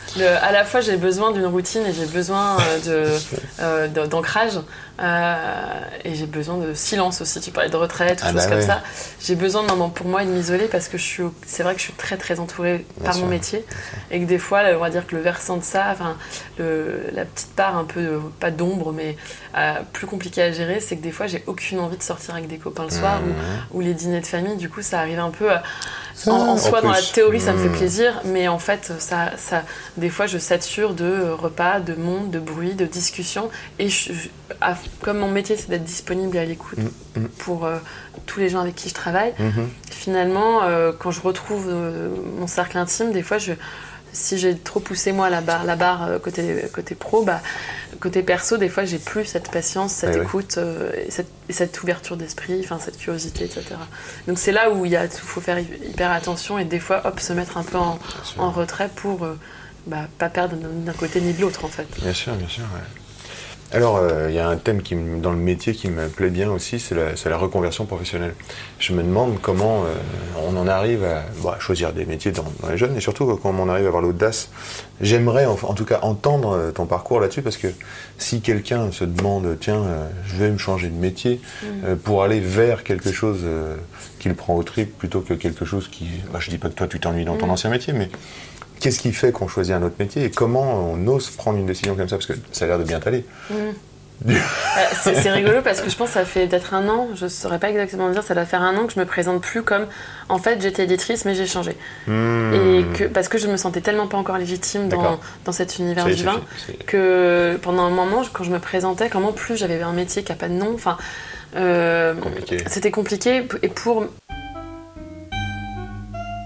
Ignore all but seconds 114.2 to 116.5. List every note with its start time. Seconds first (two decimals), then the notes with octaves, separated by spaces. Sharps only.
114.30 F#1 D3 G5
114.54 E4
114.96 F2 D#4 E4
115.32 G1 G#2 G5
115.76 F#4
116.14 F5